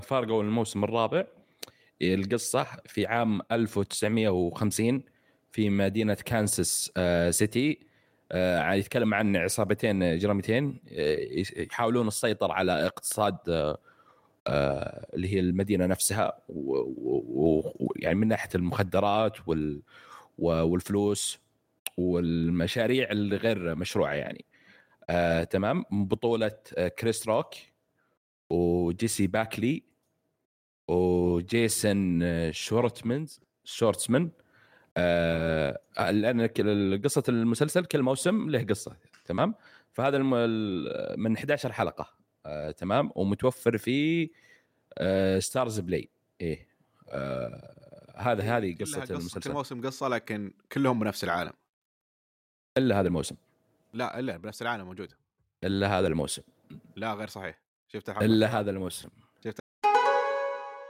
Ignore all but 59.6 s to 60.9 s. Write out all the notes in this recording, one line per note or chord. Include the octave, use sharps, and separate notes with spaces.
G#4
B4
C#5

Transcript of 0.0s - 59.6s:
فارغو الموسم الرابع. القصة في عام 1950 في مدينة كانساس آه سيتي. آه يتكلم عن عصابتين اجراميتين آه يحاولون السيطرة على اقتصاد آه اللي هي المدينة نفسها ويعني من ناحية المخدرات وال والفلوس والمشاريع اللي غير مشروعة يعني. آه تمام. بطولة آه كريس روك وجيسي باكلي وجيسون آه، شورتمان شورتسمان آه لأن قصة المسلسل كل موسم له قصة تمام؟ فهذا من 11 حلقة. آه تمام؟ ومتوفر في آه Starz Play إيه. آه هذا هذه قصة قصة المسلسل. الموسم قصة لكن كلهم بنفس العالم. إلا هذا الموسم. لا إلا بنفس العالم موجود. إلا هذا الموسم. لا غير صحيح. شفت الحلقة إلا؟ هذا الموسم. شفت